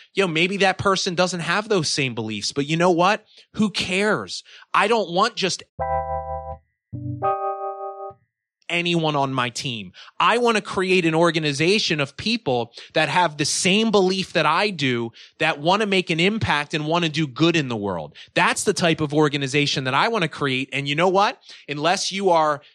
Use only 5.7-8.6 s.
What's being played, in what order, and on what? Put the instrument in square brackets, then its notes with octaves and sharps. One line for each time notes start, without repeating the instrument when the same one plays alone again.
[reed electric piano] D#2 C5 E5 G5 B5
G2 B2 D4
G4 D5 D#5 G5 C#6 D#6